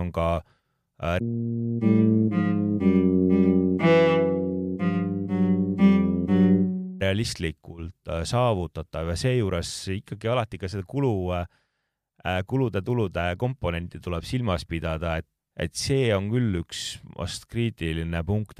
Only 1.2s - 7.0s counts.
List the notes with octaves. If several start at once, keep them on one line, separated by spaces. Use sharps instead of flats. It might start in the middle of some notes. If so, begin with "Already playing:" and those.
Already playing: A#2
A2 G3
G#2 F3
F#2 G3
G3
F#2 E3
G2 F3
G2 F#3
F2 G3
G2 F#3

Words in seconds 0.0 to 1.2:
on ka äh,